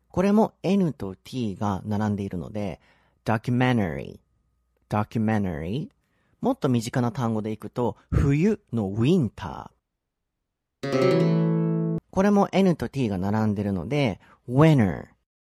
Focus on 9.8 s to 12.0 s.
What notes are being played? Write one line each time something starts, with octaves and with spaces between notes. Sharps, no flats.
C#3
C3
F#3
E3
A3